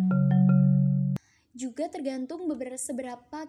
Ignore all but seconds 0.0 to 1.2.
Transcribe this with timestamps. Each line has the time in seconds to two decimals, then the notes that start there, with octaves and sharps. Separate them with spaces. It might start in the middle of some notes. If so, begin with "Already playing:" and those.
Already playing: F#3
0.11 C#3
0.31 F#3
0.49 C#3